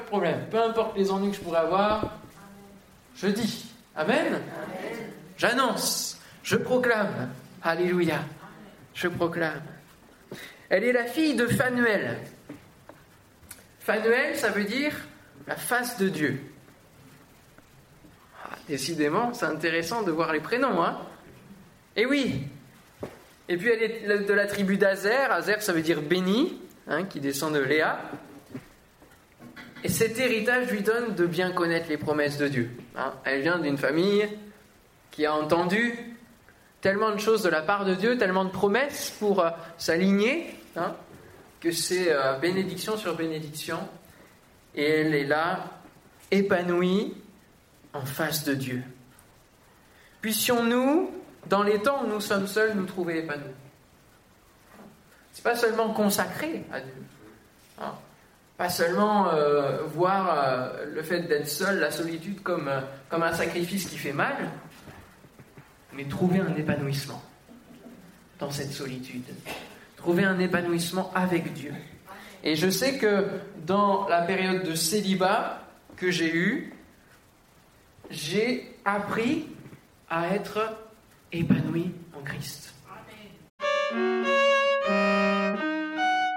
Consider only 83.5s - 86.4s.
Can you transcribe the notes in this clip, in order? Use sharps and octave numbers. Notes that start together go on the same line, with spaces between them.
C#5 D5
A#3 F#4
C#5
G3 D#5
D#4
F#5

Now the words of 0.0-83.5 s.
problème. Peu importe les ennuis que je pourrais avoir, je dis. Amen? J'annonce, je proclame. Alléluia. Je proclame. Elle est la fille de Fanuel. Fanuel, ça veut dire la face de Dieu. Décidément, c'est intéressant de voir les prénoms. Hein Et oui. Et puis elle est de la tribu d'Azer. Azer, ça veut dire béni, hein, qui descend de Léa. Et cet héritage lui donne de bien connaître les promesses de Dieu. Hein. Elle vient d'une famille qui a entendu tellement de choses de la part de Dieu, tellement de promesses pour euh, s'aligner, hein, que c'est euh, bénédiction sur bénédiction. Et elle est là, épanouie, en face de Dieu. Puissions-nous, dans les temps où nous sommes seuls, nous trouver épanouis. C'est pas seulement consacré à Dieu. Hein. Pas seulement euh, voir euh, le fait d'être seul, la solitude, comme, euh, comme un sacrifice qui fait mal, mais trouver un épanouissement dans cette solitude. Trouver un épanouissement avec Dieu. Et je sais que dans la période de célibat que j'ai eue, j'ai appris à être épanoui en Christ.